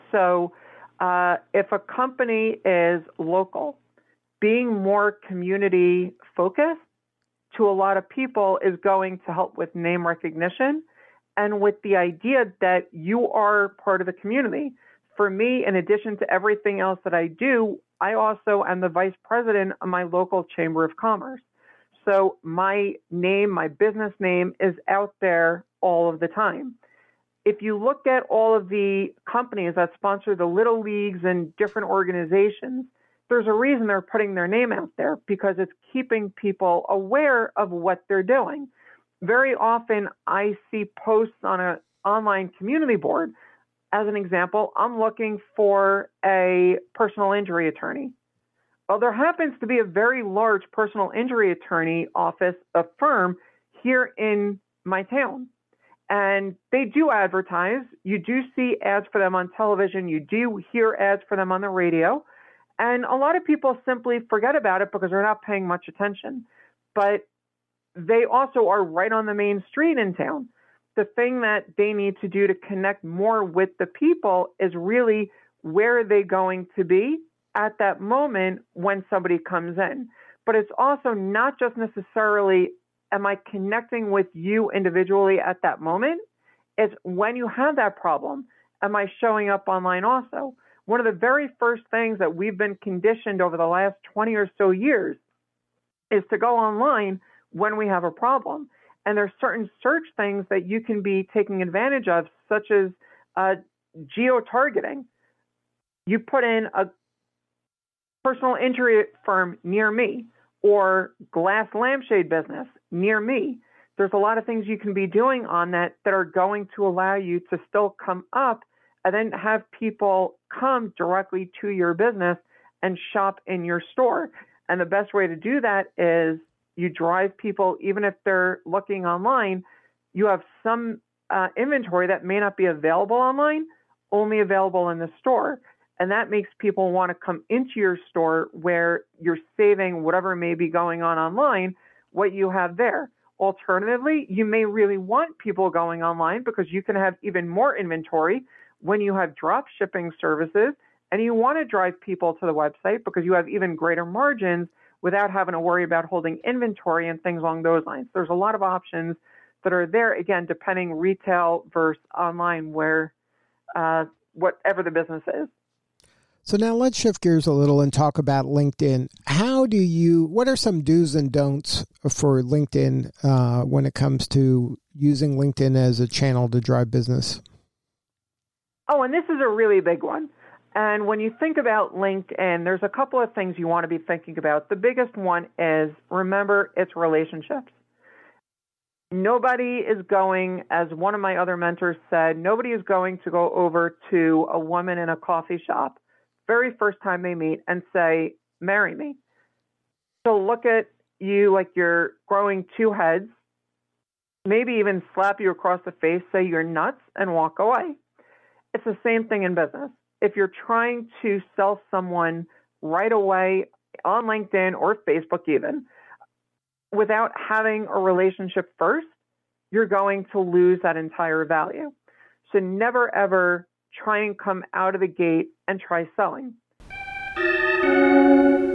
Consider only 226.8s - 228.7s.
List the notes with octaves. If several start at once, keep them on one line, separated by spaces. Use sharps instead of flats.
G5
F4 F#4 D#5 A5
C#4 F#5